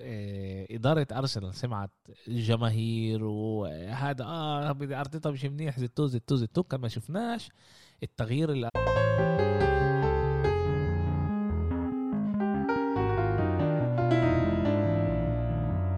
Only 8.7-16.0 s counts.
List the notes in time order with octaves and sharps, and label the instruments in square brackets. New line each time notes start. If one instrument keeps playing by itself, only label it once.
[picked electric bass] A1 [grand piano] C5
[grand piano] C5
[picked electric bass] A1 [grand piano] C#5
[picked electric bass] E3 [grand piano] G4
[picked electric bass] G2 [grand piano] G#4
[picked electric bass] C#2 [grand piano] G4
[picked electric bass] C#3
[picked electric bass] C#2 [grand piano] A4
[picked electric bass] C#2
[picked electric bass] F1 [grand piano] G#4
[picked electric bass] D3
F2
D3
G#3
E2
C4
C4
G#3
G#3
[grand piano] G4
[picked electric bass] C#4
[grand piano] A#4
[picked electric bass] C#4
[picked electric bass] G#1 [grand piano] F#4
[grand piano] F#4
[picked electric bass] G#1 [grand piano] F4
[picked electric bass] F#2 [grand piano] D#4
[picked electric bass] D#3 [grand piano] D4
[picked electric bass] B2 [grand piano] D4
[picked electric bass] B2 [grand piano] F4
[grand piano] E4
[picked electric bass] F1 [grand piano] D#4
[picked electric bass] G#3
[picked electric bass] G#2 [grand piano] D4
[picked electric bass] E3
A#1
A#1
D#3
F#2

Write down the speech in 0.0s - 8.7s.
آه، إدارة أرسنال سمعت الجماهير وهذا آه بدي أرتيتا مش منيح زتو زتو زتو كان ما شفناش التغيير اللي